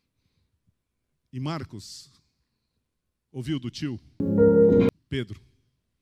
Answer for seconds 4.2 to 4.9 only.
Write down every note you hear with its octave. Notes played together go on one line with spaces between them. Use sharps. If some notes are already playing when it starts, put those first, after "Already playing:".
Already playing: G#2 F3 G#3 C#4
A#4
B2 F#3 C#4 A#4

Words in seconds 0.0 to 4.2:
E Marcos ouviu do tio